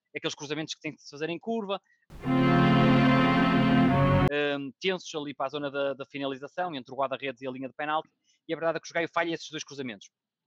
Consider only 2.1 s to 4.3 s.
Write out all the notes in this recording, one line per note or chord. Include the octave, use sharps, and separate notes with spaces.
C#3 F3 A3 C4 F4
G1 F#2 C#3 F#3